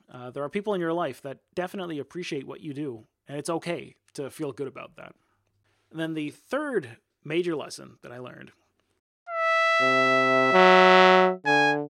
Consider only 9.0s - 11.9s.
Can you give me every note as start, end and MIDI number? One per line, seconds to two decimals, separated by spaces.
9.29 11.33 76
9.81 10.50 48
10.53 11.31 54
11.46 11.83 50
11.46 11.73 80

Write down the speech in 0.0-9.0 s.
Uh, there are people in your life that definitely appreciate what you do, and it's okay to feel good about that. And then the third major lesson that I learned